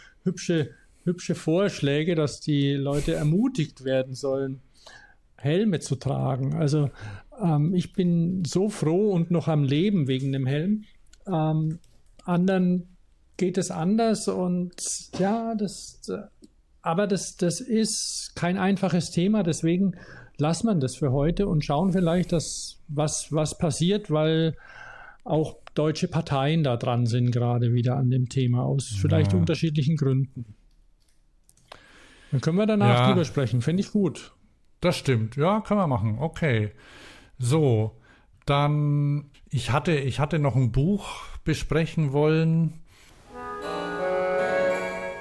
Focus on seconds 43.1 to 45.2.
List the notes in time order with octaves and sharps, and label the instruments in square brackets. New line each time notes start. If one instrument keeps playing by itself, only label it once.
[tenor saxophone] B3 [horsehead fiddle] G#4
[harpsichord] D#3 F3 B4 [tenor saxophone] D4
[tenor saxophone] F#3
[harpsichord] G2 A#2 D3 [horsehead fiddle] C#5 E5
[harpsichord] G#4 A#4